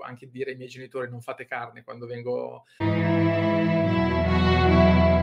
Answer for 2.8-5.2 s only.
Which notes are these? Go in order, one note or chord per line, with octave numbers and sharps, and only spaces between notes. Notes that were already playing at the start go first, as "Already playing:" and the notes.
Already playing: G#2 E3 D#4
E4
E2 B2 F#3 E4
F#4
E4